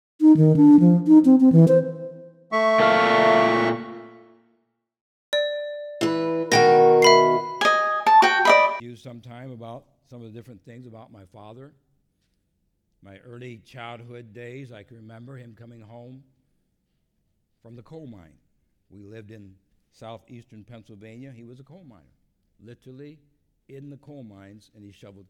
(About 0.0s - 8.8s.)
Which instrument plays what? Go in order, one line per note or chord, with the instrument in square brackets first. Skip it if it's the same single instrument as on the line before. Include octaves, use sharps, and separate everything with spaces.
[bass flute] D#4
D#3
D4
F3
D#4
C4
C4
E3
C5
[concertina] A3 E5 C#6
[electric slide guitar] A#2 A4 F5
[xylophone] D5
[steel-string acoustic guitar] E3 B4
[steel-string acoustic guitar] B2 D#3 F#4 [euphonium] A#4 [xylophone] G5 A#6
[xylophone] E5 B5 C7
[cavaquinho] D#5 G#5
A5
F#4 G5
D5 D#5 B5